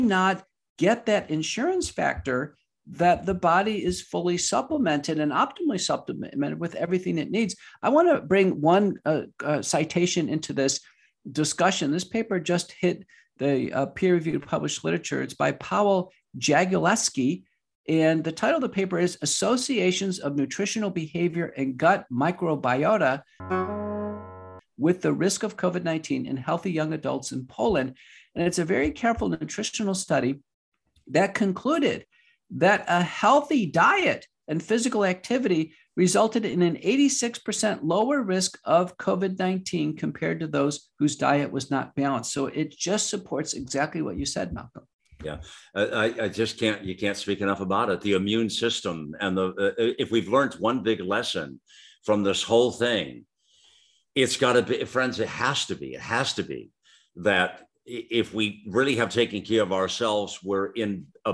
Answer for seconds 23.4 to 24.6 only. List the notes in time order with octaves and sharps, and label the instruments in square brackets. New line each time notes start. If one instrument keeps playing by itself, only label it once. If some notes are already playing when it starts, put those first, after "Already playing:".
Already playing: [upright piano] F#2
[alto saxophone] F#3
G#3